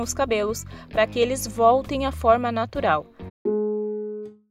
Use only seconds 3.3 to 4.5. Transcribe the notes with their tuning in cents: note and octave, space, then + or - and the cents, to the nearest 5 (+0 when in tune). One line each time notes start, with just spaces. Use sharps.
G#3 +30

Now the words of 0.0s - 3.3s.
os cabelos para que eles voltem à forma natural.